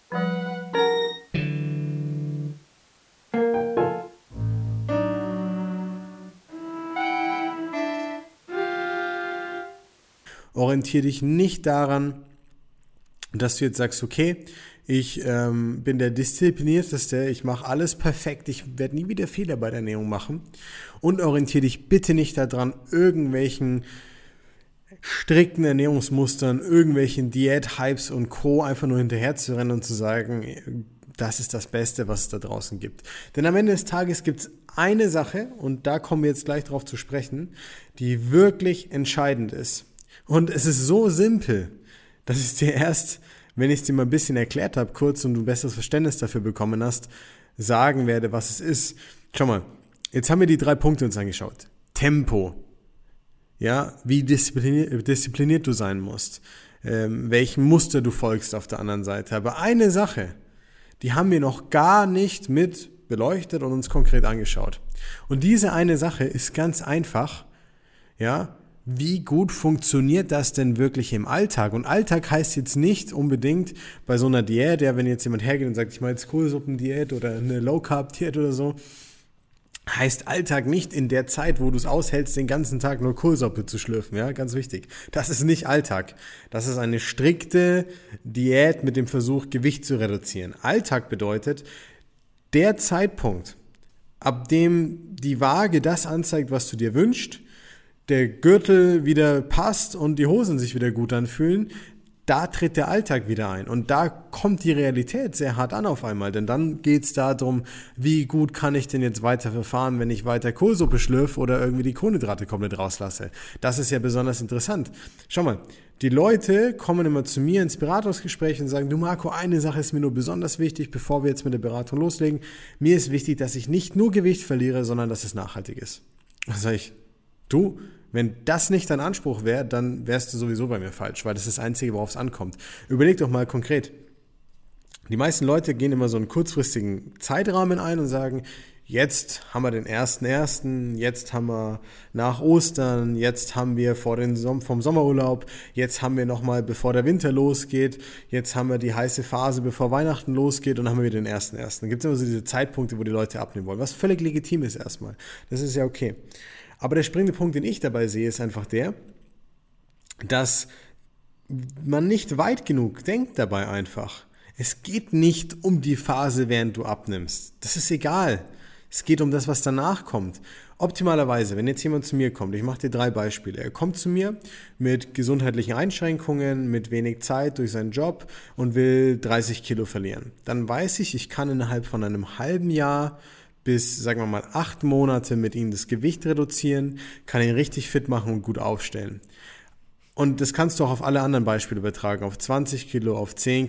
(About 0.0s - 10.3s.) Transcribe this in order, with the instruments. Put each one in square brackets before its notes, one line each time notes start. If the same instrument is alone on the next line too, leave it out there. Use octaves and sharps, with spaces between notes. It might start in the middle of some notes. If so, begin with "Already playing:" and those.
[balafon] F3 G3 [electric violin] B4 F#5
[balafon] C#4 F#5 [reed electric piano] A#4 [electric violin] A#6
[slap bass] D3 E3 F#3
[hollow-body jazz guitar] A#3
[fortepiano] G5
F4 A4 G#5
[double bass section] A1
[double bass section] F#3 [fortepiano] D4 D#4
[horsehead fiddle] E4
[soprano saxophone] F#5 [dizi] G5
[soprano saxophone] D4 [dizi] E5
[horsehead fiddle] F4 G4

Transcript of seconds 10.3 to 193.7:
Orientiere dich nicht daran, dass du jetzt sagst, okay, ich ähm, bin der disziplinierteste, ich mache alles perfekt, ich werde nie wieder Fehler bei der Ernährung machen. Und orientiere dich bitte nicht daran, irgendwelchen strikten Ernährungsmustern, irgendwelchen Diät-Hypes und Co. einfach nur hinterher zu rennen und zu sagen, das ist das Beste, was es da draußen gibt. Denn am Ende des Tages gibt es eine Sache, und da kommen wir jetzt gleich drauf zu sprechen, die wirklich entscheidend ist. Und es ist so simpel, dass ich dir erst, wenn ich es dir mal ein bisschen erklärt habe, kurz und du ein besseres Verständnis dafür bekommen hast, sagen werde, was es ist. Schau mal, jetzt haben wir die drei Punkte uns angeschaut. Tempo, ja, wie diszipliniert, diszipliniert du sein musst, ähm, welchen Muster du folgst auf der anderen Seite. Aber eine Sache, die haben wir noch gar nicht mit beleuchtet und uns konkret angeschaut. Und diese eine Sache ist ganz einfach, ja, wie gut funktioniert das denn wirklich im Alltag? Und Alltag heißt jetzt nicht unbedingt bei so einer Diät, ja, wenn jetzt jemand hergeht und sagt, ich mache jetzt Kohlsuppendiät oder eine Low Carb Diät oder so, heißt Alltag nicht in der Zeit, wo du es aushältst, den ganzen Tag nur Kohlsuppe zu schlürfen, ja, ganz wichtig. Das ist nicht Alltag. Das ist eine strikte Diät mit dem Versuch, Gewicht zu reduzieren. Alltag bedeutet der Zeitpunkt, ab dem die Waage das anzeigt, was du dir wünschst, der Gürtel wieder passt und die Hosen sich wieder gut anfühlen, da tritt der Alltag wieder ein. Und da kommt die Realität sehr hart an auf einmal. Denn dann geht's darum, wie gut kann ich denn jetzt weiter verfahren, wenn ich weiter Kohlsuppe schlürfe oder irgendwie die Kohlenhydrate komplett rauslasse. Das ist ja besonders interessant. Schau mal, die Leute kommen immer zu mir ins Beratungsgespräch und sagen, du Marco, eine Sache ist mir nur besonders wichtig, bevor wir jetzt mit der Beratung loslegen. Mir ist wichtig, dass ich nicht nur Gewicht verliere, sondern dass es nachhaltig ist. Da sage ich, du, wenn das nicht dein Anspruch wäre, dann wärst du sowieso bei mir falsch, weil das ist das Einzige, worauf es ankommt. Überleg doch mal konkret. Die meisten Leute gehen immer so einen kurzfristigen Zeitrahmen ein und sagen, jetzt haben wir den ersten ersten, jetzt haben wir nach Ostern, jetzt haben wir vor den Som vom Sommerurlaub, jetzt haben wir nochmal, bevor der Winter losgeht, jetzt haben wir die heiße Phase, bevor Weihnachten losgeht und dann haben wir den ersten ersten. Gibt es immer so diese Zeitpunkte, wo die Leute abnehmen wollen, was völlig legitim ist erstmal. Das ist ja okay. Aber der springende Punkt, den ich dabei sehe, ist einfach der, dass man nicht weit genug denkt dabei einfach. Es geht nicht um die Phase, während du abnimmst. Das ist egal. Es geht um das, was danach kommt. Optimalerweise, wenn jetzt jemand zu mir kommt, ich mache dir drei Beispiele. Er kommt zu mir mit gesundheitlichen Einschränkungen, mit wenig Zeit durch seinen Job und will 30 Kilo verlieren. Dann weiß ich, ich kann innerhalb von einem halben Jahr bis, sagen wir mal, acht Monate mit ihm das Gewicht reduzieren, kann ihn richtig fit machen und gut aufstellen. Und das kannst du auch auf alle anderen Beispiele übertragen, auf 20 Kilo, auf 10